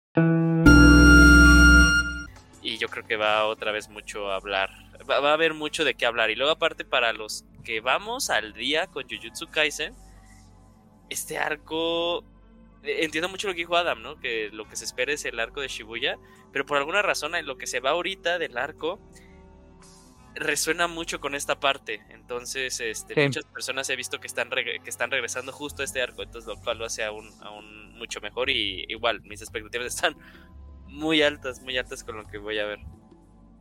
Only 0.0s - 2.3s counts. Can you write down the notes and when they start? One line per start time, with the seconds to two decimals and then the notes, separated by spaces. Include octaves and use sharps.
0.17 E3
0.66 B1 D4 F6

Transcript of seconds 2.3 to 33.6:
Y yo creo que va otra vez mucho a hablar. Va, a haber mucho de qué hablar. Y luego, aparte, para los que vamos al día con Jujutsu Kaisen, este arco. Eh, entiendo mucho lo que dijo Adam, ¿no? Que lo que se espera es el arco de Shibuya. Pero por alguna razón, en lo que se va ahorita del arco resuena mucho con esta parte. Entonces, este, muchas personas he visto que están, que están regresando justo a este arco, entonces lo cual lo hace aún, aún mucho mejor y igual mis expectativas están muy altas, muy altas con lo que voy a ver.